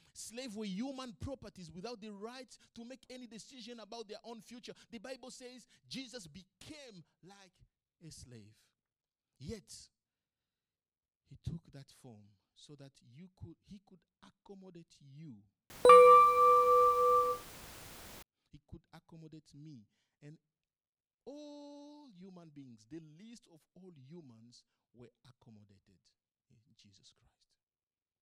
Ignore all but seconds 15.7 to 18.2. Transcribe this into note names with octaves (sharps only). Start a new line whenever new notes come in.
B4 D6